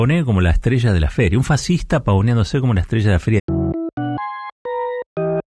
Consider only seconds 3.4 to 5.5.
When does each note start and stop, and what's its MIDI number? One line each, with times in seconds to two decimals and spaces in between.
3.48 3.72 40
3.48 3.72 49
3.48 3.72 54
3.48 3.72 64
3.74 3.89 64
3.97 4.17 47
3.97 4.17 62
3.97 4.17 78
4.18 4.49 80
4.18 4.49 84
4.65 5.02 71
4.65 5.02 82
5.17 5.40 52
5.17 5.40 67
5.17 5.40 75